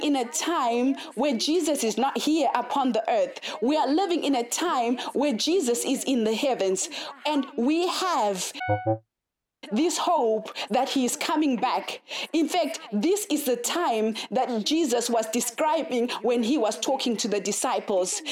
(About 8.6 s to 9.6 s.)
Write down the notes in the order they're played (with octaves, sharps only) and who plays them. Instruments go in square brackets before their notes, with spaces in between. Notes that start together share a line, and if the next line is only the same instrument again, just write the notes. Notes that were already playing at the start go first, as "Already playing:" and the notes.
Already playing: [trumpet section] F#5
[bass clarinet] G#2
A2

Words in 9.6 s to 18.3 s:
this hope that he is coming back. In fact, this is the time that Jesus was describing when he was talking to the disciples.